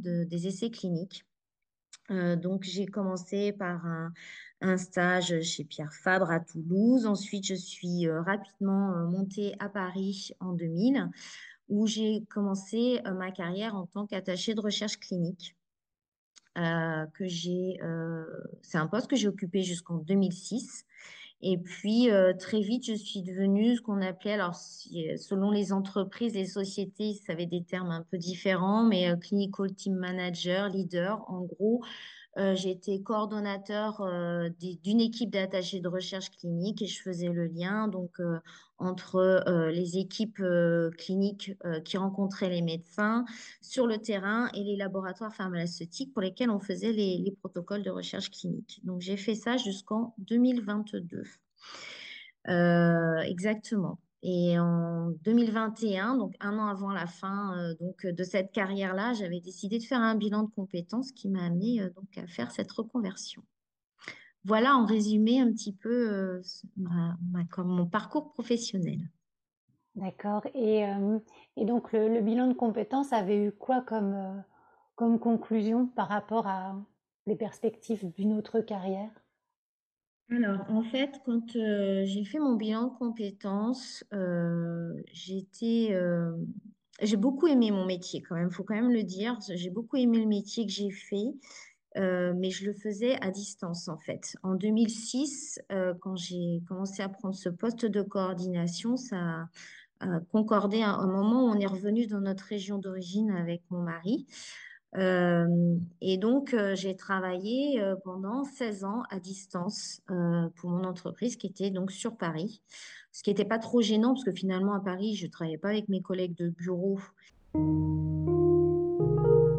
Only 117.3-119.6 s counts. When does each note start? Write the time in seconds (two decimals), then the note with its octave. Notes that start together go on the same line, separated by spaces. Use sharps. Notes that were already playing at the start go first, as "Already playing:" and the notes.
117.54 F2 D#3 D#4
118.27 F4
119.00 C2 C3 D#3 G#4
119.18 G#4
119.24 A#4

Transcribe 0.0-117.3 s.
des essais cliniques. donc j'ai commencé par un, stage chez Pierre Fabre à Toulouse. Ensuite, je suis rapidement montée à Paris en 2000 où j'ai commencé euh, ma carrière en tant qu'attachée de recherche clinique. Euh, euh, c'est un poste que j'ai occupé jusqu'en 2006. Et puis très vite, je suis devenue ce qu'on appelait, alors selon les entreprises, les sociétés, ça avait des termes un peu différents, mais clinical team manager, leader, en gros, euh, été coordonnateur euh, d'une équipe d'attachés de recherche clinique et je faisais le lien donc euh, entre les équipes cliniques qui rencontraient les médecins sur le terrain et les laboratoires pharmaceutiques pour lesquels on faisait les, les protocoles de recherche clinique. Donc j'ai fait ça jusqu'en 2022. exactement. Et en 2021, donc un an avant la fin euh, donc, de cette carrière-là, j'avais décidé de faire un bilan de compétences qui m'a amené euh, donc, à faire cette reconversion. Voilà en résumé un petit peu euh, mon parcours professionnel. D'accord. Et, et, donc le, le, bilan de compétences avait eu quoi comme, comme conclusion par rapport à les perspectives d'une autre carrière? Alors, en fait, quand euh, j'ai fait mon bilan de compétences, euh, euh, j'ai beaucoup aimé mon métier quand même, faut quand même le dire. J'ai beaucoup aimé le métier que j'ai fait, mais je le faisais à distance en fait. En 2006, euh, quand j'ai commencé à prendre ce poste de coordination, ça a concordé à un moment où on est revenu dans notre région d'origine avec mon mari. Euh, et donc, euh, j'ai travaillé euh, pendant 16 ans à distance pour mon entreprise qui était donc sur Paris. Ce qui n'était pas trop gênant parce que finalement, à Paris, je travaillais pas avec mes collègues de bureau